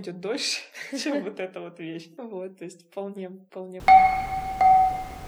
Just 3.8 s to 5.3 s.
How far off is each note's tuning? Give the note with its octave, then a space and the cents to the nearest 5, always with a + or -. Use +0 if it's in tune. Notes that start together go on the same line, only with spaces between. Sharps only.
F#5 +45
F#5 +25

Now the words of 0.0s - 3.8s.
идет дольше, чем вот эта вот вещь. Вот, то есть вполне, вполне